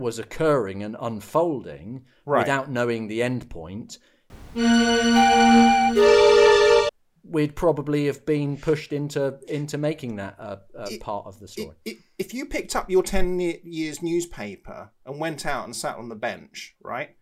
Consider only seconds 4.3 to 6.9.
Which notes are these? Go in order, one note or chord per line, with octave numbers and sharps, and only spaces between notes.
A#3 F#6
G5
G#4 A#4 D5 A5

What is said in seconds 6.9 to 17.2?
we'd probably have been pushed into into making that a, a part of the story. i- if you picked up your 10 ye- years newspaper and went out and sat on the bench right